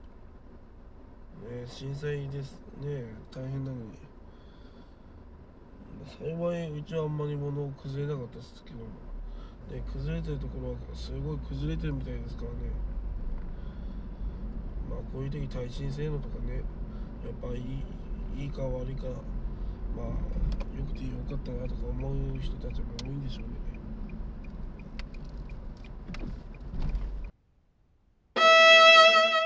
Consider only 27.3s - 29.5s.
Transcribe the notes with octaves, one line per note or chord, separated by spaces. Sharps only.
E5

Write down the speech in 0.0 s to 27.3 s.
震災ですね。大変なのに。幸いうちはあんまり物を崩れなかったですけども。ね崩れてるところはすごい崩れてるみたいですからね。こういう時耐震性能とかねやっぱいいいいか悪いかまあよくてよかったなとか思う人たちも多いんでしょうね。